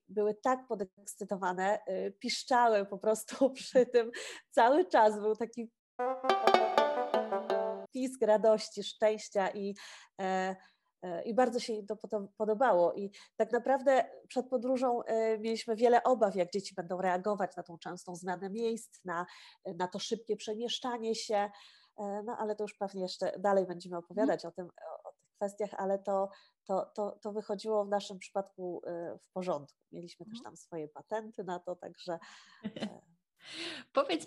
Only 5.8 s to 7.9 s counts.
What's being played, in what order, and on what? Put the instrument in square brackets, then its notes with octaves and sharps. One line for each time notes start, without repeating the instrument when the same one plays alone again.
[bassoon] B3
C4
C4
[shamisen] G4
[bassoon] A3
[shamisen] G4
F#4
[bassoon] A3
[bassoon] A3 [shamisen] D4
[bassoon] B3
[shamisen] A3 [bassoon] B3
[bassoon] G3
[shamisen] G3 [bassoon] A3